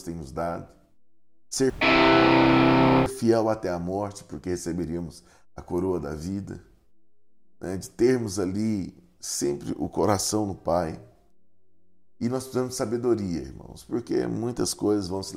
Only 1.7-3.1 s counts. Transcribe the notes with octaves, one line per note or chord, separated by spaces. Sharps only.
C3 E3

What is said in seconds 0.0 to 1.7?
tem nos dado, ser